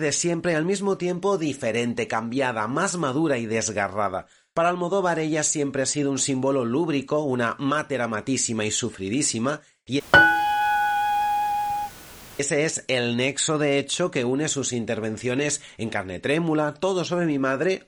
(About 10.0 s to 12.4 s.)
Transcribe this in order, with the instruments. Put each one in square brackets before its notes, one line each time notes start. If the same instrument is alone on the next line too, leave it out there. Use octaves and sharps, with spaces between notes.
[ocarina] G#5 [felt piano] F#6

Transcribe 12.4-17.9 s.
ese es el nexo de hecho que une sus intervenciones en Carne Trémula, Todo sobre mi madre